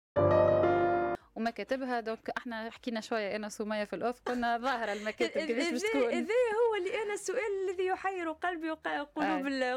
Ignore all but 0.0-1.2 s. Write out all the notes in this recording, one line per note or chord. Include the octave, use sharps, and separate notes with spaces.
G1 G2 D3 F3 D5
D#5
D#5
F4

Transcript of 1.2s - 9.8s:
ومكاتبها دونك إحنا حكينا شوية أنا سميه في الأوف كنا ظاهرة المكاتب كيفاش باش تكون. هذا هو اللي أنا السؤال الذي يحير قلبي وقلوب آه.